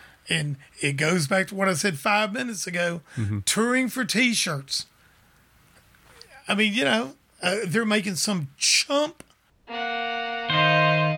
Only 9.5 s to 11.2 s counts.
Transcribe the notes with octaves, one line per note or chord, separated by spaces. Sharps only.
A#3 F#5
D#3 C5 D#5 F5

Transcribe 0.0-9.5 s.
And it goes back to what I said five minutes ago. Mm-hmm. Touring for t shirts. I mean, you know, uh, they're making some chump